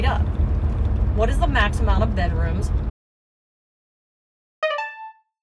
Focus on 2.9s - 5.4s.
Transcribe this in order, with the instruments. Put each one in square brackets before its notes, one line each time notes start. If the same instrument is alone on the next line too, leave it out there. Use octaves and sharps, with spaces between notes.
[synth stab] D#5
D5
A5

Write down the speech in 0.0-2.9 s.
up what is the max amount of bedrooms